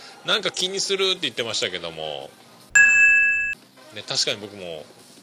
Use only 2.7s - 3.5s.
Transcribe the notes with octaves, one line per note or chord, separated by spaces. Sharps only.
G#6 E7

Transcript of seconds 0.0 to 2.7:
なんか気にするって言ってましたけども、